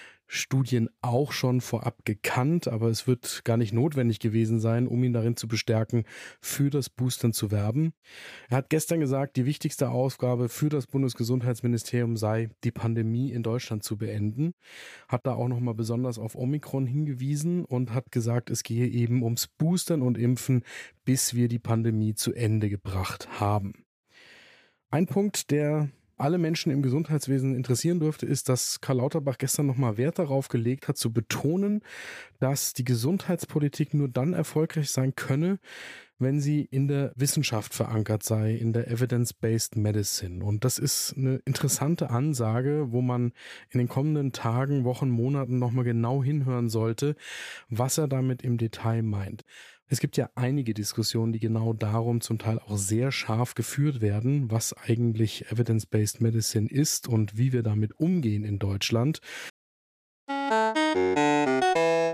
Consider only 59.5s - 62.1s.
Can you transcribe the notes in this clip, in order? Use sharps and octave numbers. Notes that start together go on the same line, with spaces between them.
C#4
A3
D#4
F#2
D3
C3
F#4
E3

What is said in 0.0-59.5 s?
Studien auch schon vorab gekannt, aber es wird gar nicht notwendig gewesen sein, um ihn darin zu bestärken, für das Boostern zu werben. Er hat gestern gesagt, die wichtigste Aufgabe für das Bundesgesundheitsministerium sei, die Pandemie in Deutschland zu beenden. Hat da auch nochmal besonders auf Omikron hingewiesen und hat gesagt, es gehe eben ums Boostern und Impfen, bis wir die Pandemie zu Ende gebracht haben. Ein Punkt, der alle Menschen im Gesundheitswesen interessieren dürfte, ist, dass Karl Lauterbach gestern nochmal Wert darauf gelegt hat, zu betonen, dass die Gesundheitspolitik nur dann erfolgreich sein könne, wenn sie in der Wissenschaft verankert sei, in der Evidence-Based Medicine. Und das ist eine interessante Ansage, wo man in den kommenden Tagen, Wochen, Monaten nochmal genau hinhören sollte, was er damit im Detail meint. Es gibt ja einige Diskussionen, die genau darum zum Teil auch sehr scharf geführt werden, was eigentlich Evidence-Based Medicine ist und wie wir damit umgehen in Deutschland.